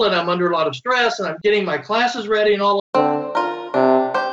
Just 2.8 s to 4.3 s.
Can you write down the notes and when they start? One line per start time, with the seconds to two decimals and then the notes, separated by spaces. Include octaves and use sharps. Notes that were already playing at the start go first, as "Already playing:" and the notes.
2.95 D3 C4
3.35 F4 A#4
3.74 C3 D4
4.14 G4 C5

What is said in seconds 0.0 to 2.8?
and I'm under a lot of stress and I'm getting my classes ready and all